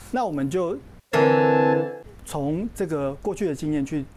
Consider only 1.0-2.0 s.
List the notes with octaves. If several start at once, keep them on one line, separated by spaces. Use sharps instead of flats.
D3 E3 C4 A#4 G#5 A5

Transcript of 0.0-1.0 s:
那我们就